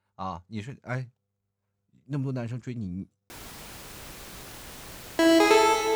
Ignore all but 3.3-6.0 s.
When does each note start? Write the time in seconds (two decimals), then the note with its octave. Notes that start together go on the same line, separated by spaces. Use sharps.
5.19 E4
5.30 E4
5.40 G#4
5.51 A4